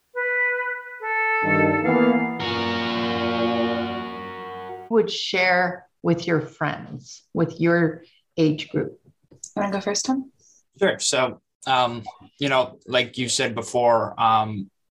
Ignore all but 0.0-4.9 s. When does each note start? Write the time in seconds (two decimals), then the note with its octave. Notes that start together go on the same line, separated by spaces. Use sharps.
0.14 B4
1.00 A4
1.42 G2 D#3
1.83 E3 A#3 B3 F5
2.40 A#2 F#4 A#4